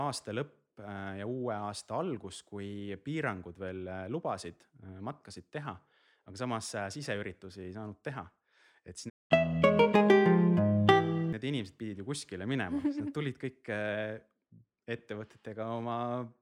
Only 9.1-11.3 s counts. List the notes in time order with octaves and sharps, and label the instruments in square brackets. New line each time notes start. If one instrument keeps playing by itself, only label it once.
[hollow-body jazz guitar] E2 E5
G#3 C#5
A#4
G#3 G#4
G4
F3
G#2
E3 G4